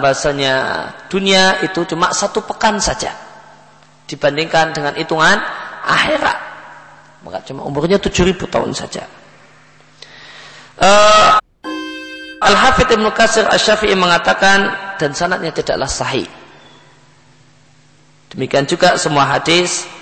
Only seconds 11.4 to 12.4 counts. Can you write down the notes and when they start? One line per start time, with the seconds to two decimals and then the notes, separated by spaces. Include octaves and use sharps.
11.64 D#4 F#4 C5 G6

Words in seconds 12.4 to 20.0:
Al-Hafidh Ibn Qasir Asy-Syafi'i mengatakan dan sanatnya tidaklah sahih. Demikian juga semua hadis